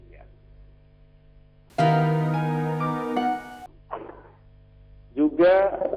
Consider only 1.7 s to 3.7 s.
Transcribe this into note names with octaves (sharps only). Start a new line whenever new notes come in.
D#3 B3 D#4 E4 G4 A#4 F5
G#5
D6
F#5